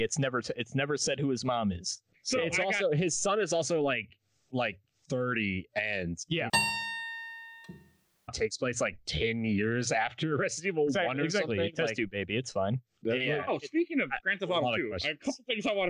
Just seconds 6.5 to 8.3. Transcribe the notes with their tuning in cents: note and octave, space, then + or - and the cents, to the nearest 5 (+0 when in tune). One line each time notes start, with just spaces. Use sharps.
A#5 -30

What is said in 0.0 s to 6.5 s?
It's never t- it's never said who his mom is. So it's I got- also his son is also like like 30 and Yeah.